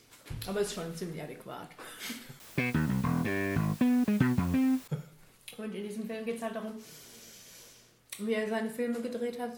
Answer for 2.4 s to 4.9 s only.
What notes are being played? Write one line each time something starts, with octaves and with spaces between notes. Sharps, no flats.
B2
D#2
C2
E1
G2
G#1
B3
G#3
B2
F2
C4